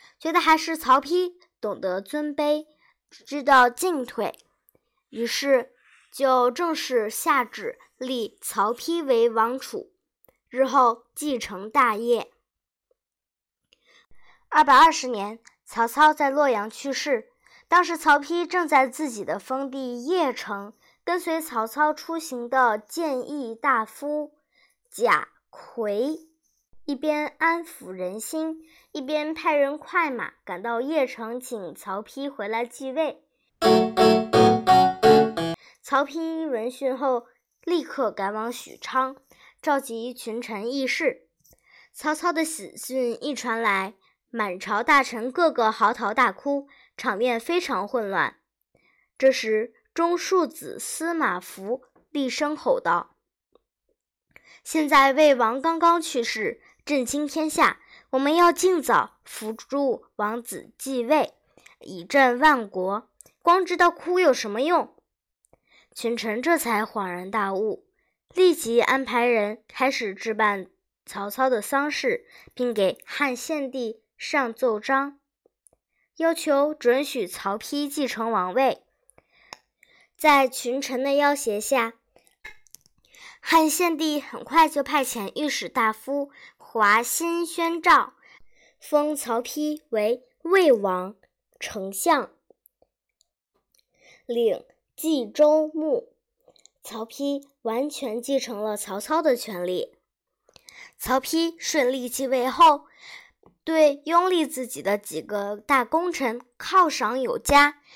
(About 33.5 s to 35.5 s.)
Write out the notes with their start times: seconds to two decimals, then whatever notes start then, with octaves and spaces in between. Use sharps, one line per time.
33.62 F#3 A3 E4
33.97 F#3 A3 E4
34.33 A2 F#3 B3
34.67 F#3 C#4 F#4
35.03 D3 A3 C#4 F#4
35.37 E3